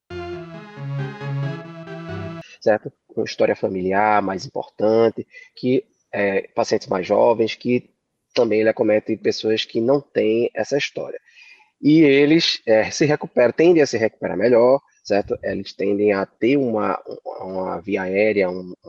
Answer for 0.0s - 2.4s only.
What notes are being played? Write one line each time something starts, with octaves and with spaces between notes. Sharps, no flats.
F2 F4
E3
G#3
C#3
G#3 G4
C#3 G#4
E3 G#4
E3
E3 G4
G2 F#4